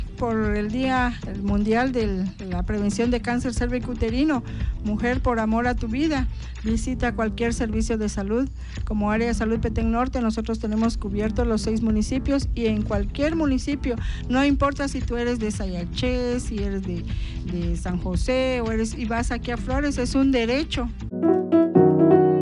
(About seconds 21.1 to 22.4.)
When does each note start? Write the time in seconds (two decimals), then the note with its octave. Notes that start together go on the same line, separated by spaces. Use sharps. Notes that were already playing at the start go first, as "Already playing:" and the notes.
Already playing: G#2 F#3 B3
21.23 E4
21.28 F#4
21.52 E4
21.75 F#2 D#3 F#3 F#4
21.99 E4
22.11 F#4